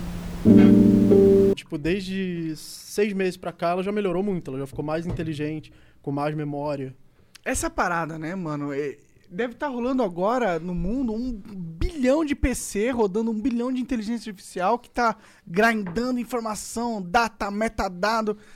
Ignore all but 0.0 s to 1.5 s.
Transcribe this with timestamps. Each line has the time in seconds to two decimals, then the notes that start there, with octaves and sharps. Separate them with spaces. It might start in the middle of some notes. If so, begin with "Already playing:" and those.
Already playing: F3
0.45 A2 G3 A#3 D4
1.11 G4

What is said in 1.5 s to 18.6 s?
Tipo, desde seis meses pra cá ela já melhorou muito. Ela já ficou mais inteligente, com mais memória. Essa parada, né, mano? é- Deve estar rolando agora no mundo um bilhão de PC rodando um bilhão de inteligência artificial que tá grindando informação, data, metadado,